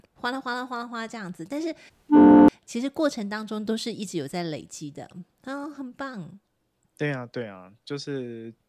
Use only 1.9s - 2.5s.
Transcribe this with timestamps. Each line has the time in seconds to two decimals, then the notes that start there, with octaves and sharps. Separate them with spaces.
2.11 F2 C3 G3 A#3 D4